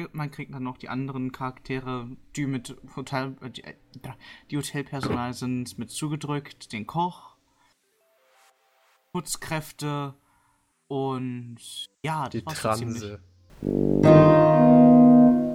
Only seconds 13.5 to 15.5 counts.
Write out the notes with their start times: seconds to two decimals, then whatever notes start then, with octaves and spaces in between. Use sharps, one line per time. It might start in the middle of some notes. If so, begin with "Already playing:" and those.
13.62 G1
14.03 D#3 D#4 F4
14.55 B3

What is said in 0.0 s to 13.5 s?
Man kriegt dann noch die anderen Charaktere, die mit Hotel, äh, die, äh, die Hotelpersonal sind, mit zugedrückt. Den Koch, Putzkräfte und ja, das Die so. Transe.